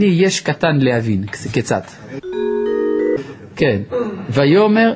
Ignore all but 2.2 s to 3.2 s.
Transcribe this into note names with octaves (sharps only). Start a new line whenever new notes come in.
F#4
A#3 G#4
D#4 A#4
F#4 B4